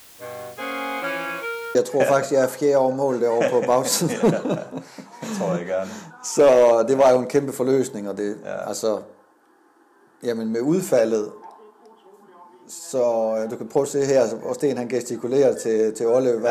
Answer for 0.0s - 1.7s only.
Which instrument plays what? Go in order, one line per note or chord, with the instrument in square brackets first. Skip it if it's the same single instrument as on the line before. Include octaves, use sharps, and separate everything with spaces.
[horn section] G2 B2
A#3 C#4 G#4 C5 F#5
E3 F3 C#4
A#4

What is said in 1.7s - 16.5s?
Jeg tror ja. faktisk, jeg er fjerde over mål derovre på bagsiden. ja, det tror jeg gerne. Så det var jo en kæmpe forløsning, og det, ja. altså, jamen med udfaldet, så du kan prøve at se her, hvor Sten han gestikulerer til, til Olle, hvad